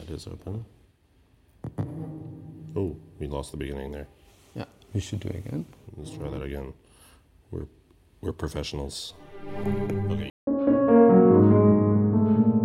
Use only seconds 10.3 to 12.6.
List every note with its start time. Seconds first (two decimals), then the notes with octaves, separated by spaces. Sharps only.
10.47 C#4
10.67 C#4
10.88 A#3
11.09 F#3
11.30 G#2
11.50 G#3
11.71 G#2
11.92 G#3
12.13 A3
12.35 A#2